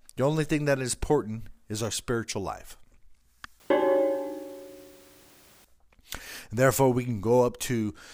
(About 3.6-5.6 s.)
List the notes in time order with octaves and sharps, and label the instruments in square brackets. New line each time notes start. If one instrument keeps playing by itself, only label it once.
[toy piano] D4 D#4 F#4 G4 C#5 D5